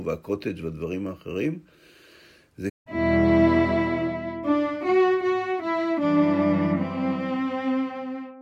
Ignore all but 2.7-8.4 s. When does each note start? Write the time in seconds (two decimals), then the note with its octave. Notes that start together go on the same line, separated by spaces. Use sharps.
2.90 E2 B2 G3 E4
4.45 D4
4.84 F#4
5.23 F#4
5.62 E4
6.00 F#2 E3 G3 D4
6.78 C4